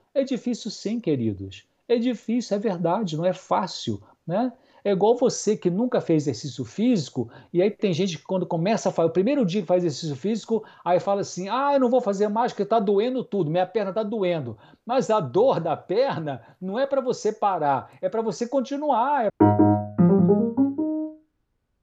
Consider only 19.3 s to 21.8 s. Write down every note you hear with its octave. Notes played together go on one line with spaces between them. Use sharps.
G#2
G#2
F3
G3
F3
G#3
A#3
C#4
D#4